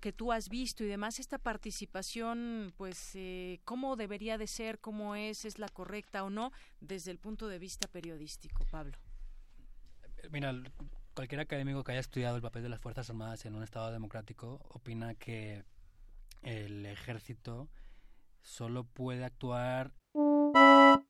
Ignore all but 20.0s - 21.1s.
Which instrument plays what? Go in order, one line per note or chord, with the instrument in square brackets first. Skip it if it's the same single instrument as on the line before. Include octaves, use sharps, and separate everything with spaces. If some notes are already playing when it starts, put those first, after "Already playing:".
[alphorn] D4
[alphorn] C#4 [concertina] E5 B5